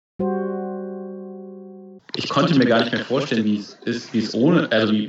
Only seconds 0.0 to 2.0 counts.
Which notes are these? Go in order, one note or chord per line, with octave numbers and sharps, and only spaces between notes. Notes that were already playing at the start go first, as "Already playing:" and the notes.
G3 F#4 C5